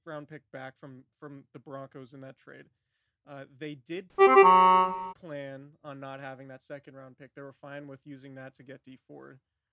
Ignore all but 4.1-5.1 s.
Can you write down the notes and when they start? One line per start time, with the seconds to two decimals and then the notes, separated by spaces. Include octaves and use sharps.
4.19 G4
4.27 C4
4.35 G4
4.43 F#3